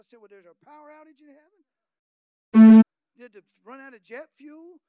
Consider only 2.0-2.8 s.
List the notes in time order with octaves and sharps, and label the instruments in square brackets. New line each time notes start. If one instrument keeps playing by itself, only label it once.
[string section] A3